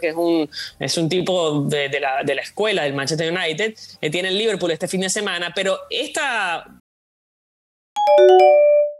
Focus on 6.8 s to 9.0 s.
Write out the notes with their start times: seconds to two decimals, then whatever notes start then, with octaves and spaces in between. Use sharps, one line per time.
7.96 G#5
8.07 D5
8.18 F#4
8.29 F#5
8.40 D5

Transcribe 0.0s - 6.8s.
que es un, es un tipo de, la, de la, escuela del Manchester United, que tiene el Liverpool este fin de semana, pero esta